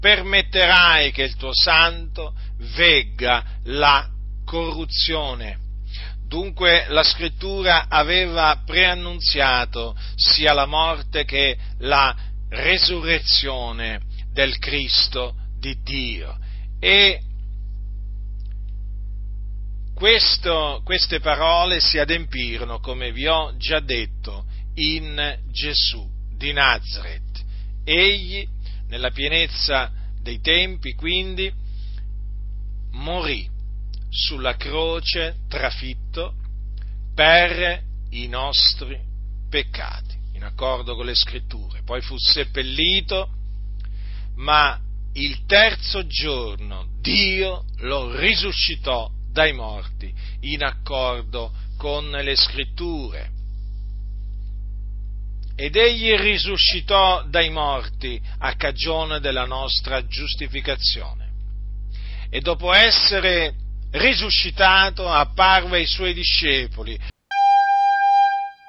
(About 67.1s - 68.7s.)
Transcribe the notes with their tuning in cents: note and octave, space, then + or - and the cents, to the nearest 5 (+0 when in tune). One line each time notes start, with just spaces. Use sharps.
G5 +30